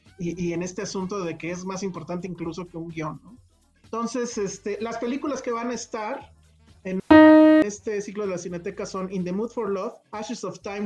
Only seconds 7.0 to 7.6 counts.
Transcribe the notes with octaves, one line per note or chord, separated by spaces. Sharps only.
D#4